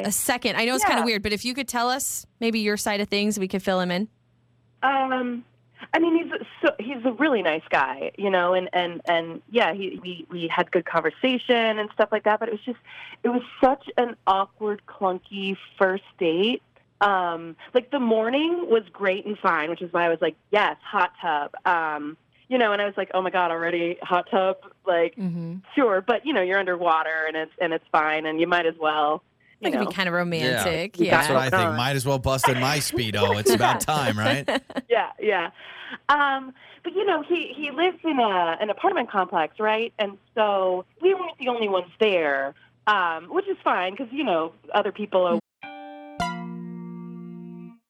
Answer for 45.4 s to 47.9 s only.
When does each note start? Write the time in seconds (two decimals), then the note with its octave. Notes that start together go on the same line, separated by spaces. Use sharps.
45.63 D4 G5
46.20 F3 A#3 F5 B5